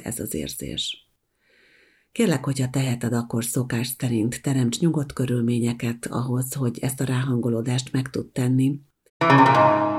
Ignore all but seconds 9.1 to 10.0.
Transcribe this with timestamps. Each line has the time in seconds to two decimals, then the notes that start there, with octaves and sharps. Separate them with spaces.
9.21 E3
9.30 C#3
9.38 C3
9.46 A#2
9.55 G#2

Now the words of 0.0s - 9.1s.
ez az érzés. Kérlek, hogyha teheted, akkor szokás szerint teremts nyugodt körülményeket ahhoz, hogy ezt a ráhangolódást meg tud tenni,